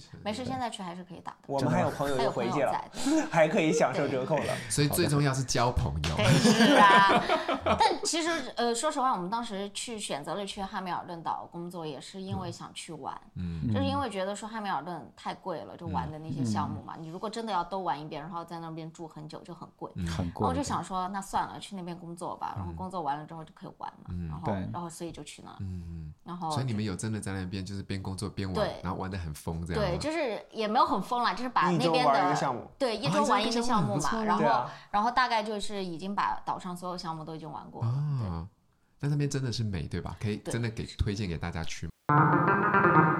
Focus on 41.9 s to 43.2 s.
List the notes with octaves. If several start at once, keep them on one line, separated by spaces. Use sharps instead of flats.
D3
D#3
F3
G3
G#3
G3
F3
D#3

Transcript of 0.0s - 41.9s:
没事，现在去还是可以打的。我们还有朋友又回去了，还可以享受折扣了。所以最重要是交朋友。对，是啊。但其实呃，说实话，我们当时去选择了去汉密尔顿岛工作，也是因为想去玩。嗯。就是因为觉得说汉密尔顿太贵了。就玩的那些项目嘛，你如果真的要都玩一遍，然后在那边住很久就很贵，很贵。然后我就想说，那算了，去那边工作吧。然后工作完了之后就可以玩嘛。然后，然后所以就去那。嗯嗯。然后，所以你们有真的在那边就是边工作边玩，然后玩的很疯这样。对，就是也没有很疯啦，就是把那边的对一周玩一个项目嘛。然后，然后大概就是已经把岛上所有项目都已经玩过了。但那边真的是美，对吧？可以真的给推荐给大家去吗？